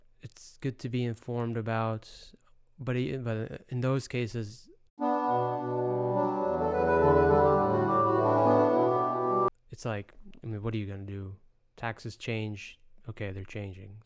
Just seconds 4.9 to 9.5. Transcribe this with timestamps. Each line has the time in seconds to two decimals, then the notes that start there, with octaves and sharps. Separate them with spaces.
5.00 B3 D4
5.28 B2
5.57 B2
5.86 G3
6.14 F#3 D4
6.44 E2
6.61 A4
6.71 E2 B4
6.86 B4
7.01 D3 A4
7.15 B4
7.29 G3 A4
7.43 G4
7.58 A2
7.72 F#4
7.87 A2 G4
8.05 F#4
8.15 E3
8.24 D4
8.35 C#4
8.45 B3 D4
8.58 D4
8.72 B2 E4
8.86 G4
9.01 B2
9.29 G3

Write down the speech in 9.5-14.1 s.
it's like I mean, what are you gonna do? Taxes change. Okay, they're changing.